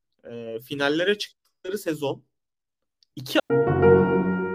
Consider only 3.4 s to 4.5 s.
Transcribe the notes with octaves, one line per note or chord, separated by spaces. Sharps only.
C#3 A#4
F#1 F#4
F#2 A#4
F#2
F#3